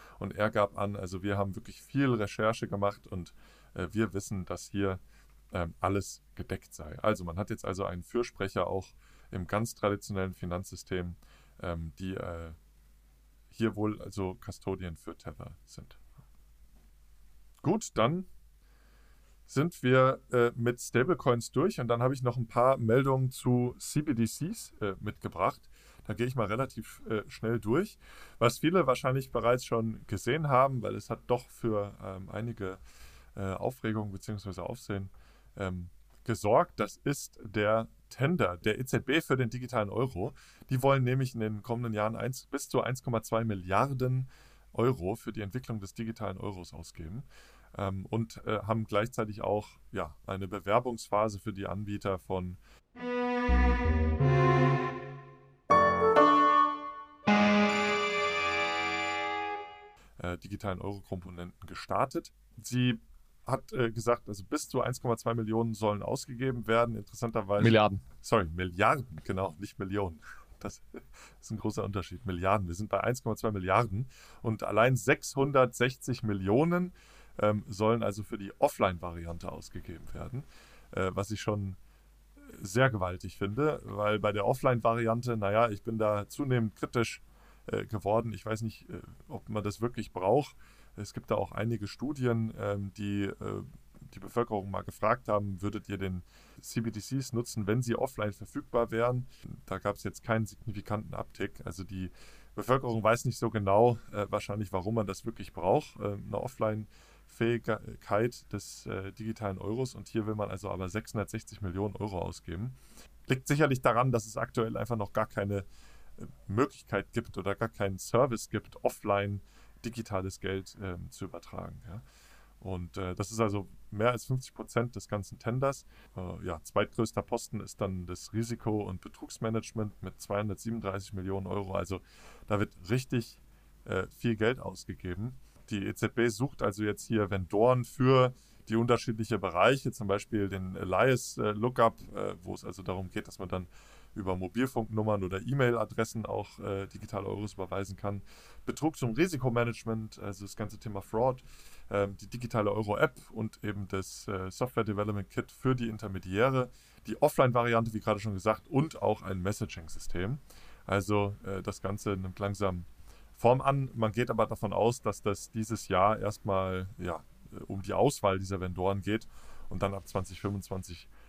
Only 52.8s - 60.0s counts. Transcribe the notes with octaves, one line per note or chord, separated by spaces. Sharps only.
B3
B1
D#2
C#3 C4 F4 F#4
F1 D5 C#6
A4
D4 C#6
G#3 G#4 D5 F#5
D7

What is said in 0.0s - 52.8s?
Und er gab an, also wir haben wirklich viel Recherche gemacht und äh, wir wissen, dass hier ähm, alles gedeckt sei. Also man hat jetzt also einen Fürsprecher auch im ganz traditionellen Finanzsystem, ähm, die äh, hier wohl also Custodien für Tether sind. Gut, dann sind wir äh, mit Stablecoins durch und dann habe ich noch ein paar Meldungen zu CBDCs äh, mitgebracht. Da gehe ich mal relativ äh, schnell durch. Was viele wahrscheinlich bereits schon gesehen haben, weil es hat doch für ähm, einige äh, Aufregung bzw. Aufsehen ähm, gesorgt. Das ist der Tender der EZB für den digitalen Euro. Die wollen nämlich in den kommenden Jahren 1, bis zu 1,2 Milliarden Euro für die Entwicklung des digitalen Euros ausgeben ähm, und äh, haben gleichzeitig auch ja, eine Bewerbungsphase für die Anbieter von